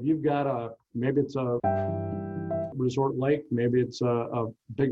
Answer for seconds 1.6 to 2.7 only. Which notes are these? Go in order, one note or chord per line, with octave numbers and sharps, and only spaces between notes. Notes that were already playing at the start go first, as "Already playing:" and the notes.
G2 E5 G5
E3
G2
E3
E5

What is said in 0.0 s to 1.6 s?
you've got a, maybe it's a